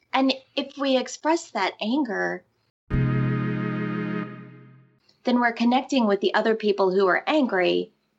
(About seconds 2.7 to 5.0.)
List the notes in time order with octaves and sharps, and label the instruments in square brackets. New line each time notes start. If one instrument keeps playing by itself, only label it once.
[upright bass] C3 B3 [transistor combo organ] F3 G#3 D#4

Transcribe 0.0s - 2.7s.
And if we express that anger,